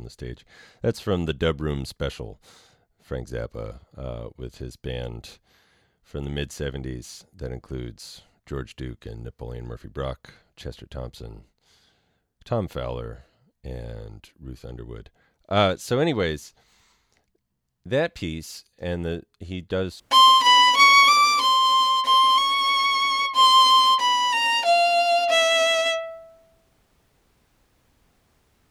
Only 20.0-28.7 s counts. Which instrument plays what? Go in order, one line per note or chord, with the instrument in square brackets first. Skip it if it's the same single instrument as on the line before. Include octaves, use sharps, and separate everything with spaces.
[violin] C6
B5
C#6
D6
C6
C6
C#6
C6
B5
A#5
F5
E5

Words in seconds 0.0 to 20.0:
the stage. That's from the Dub Room special, Frank Zappa uh, with his band from the mid 70s that includes George Duke and Napoleon Murphy Brock, Chester Thompson, Tom Fowler, and Ruth Underwood. Uh, so, anyways, that piece and the he does